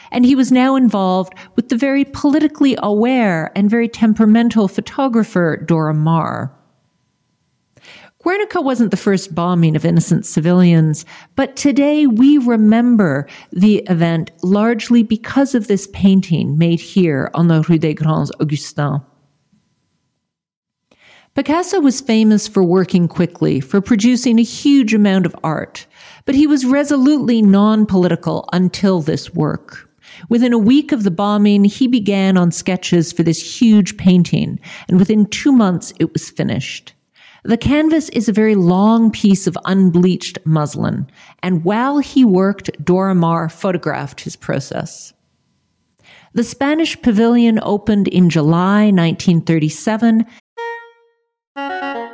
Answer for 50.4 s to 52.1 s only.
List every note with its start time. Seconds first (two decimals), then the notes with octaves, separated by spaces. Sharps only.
50.58 A#4
51.57 C#4
51.70 F#4
51.81 C#4
51.94 A#3